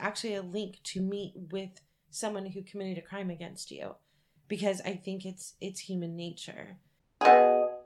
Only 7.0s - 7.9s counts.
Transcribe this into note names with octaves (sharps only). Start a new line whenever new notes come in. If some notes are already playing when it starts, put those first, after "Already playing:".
B2 G#4